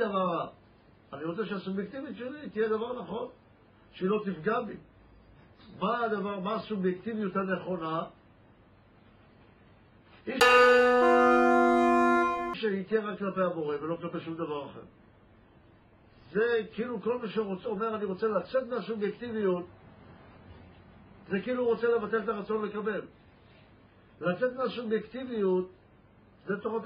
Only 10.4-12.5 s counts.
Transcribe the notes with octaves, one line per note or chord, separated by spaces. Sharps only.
B3
F4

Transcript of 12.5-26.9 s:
שהיא תהיה רק כלפי הבורא ולא כלפי שום דבר אחר. זה כאילו כל מי שאומר אני רוצה לצאת מהסובייקטיביות, זה כאילו הוא רוצה לבטל את הרצון לקבל. לצאת מהסובייקטיביות זה תורות